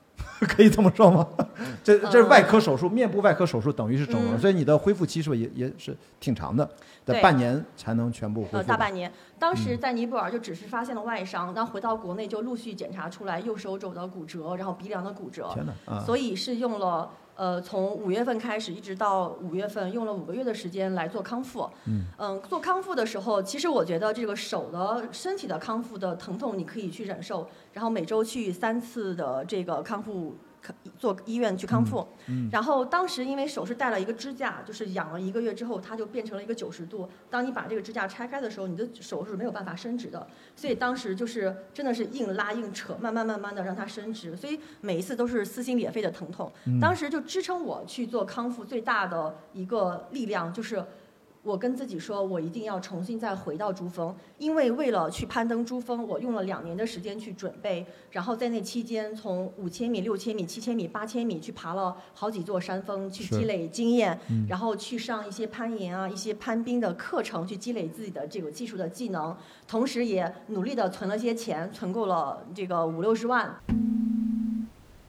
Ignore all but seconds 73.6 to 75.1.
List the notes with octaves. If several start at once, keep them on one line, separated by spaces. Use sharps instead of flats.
A3 B3